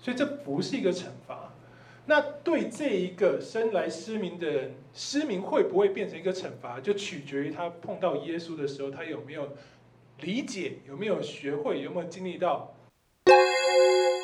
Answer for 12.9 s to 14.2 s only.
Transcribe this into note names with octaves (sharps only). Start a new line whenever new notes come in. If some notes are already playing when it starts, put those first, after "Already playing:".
F#4 C5 G#5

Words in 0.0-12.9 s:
所以这不是一个惩罚。那对这一个生来失明的人，失明会不会变成一个惩罚，就取决于他碰到耶稣的时候，他有没有理解，有没有学会，有没有经历到